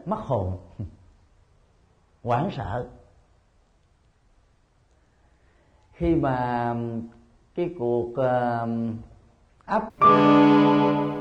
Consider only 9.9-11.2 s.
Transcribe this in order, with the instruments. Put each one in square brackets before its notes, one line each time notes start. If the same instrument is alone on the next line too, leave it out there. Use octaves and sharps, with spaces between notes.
[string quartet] D3 G#3 B3 D4 [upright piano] D6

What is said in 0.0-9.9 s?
mất hồn hoảng sợ. Khi mà à, cái cuộc uh, áp